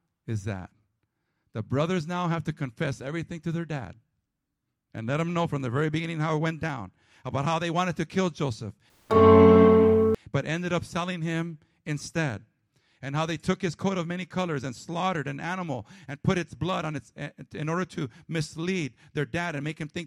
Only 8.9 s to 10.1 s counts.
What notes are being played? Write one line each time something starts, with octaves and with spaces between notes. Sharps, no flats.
F#2 A3 C4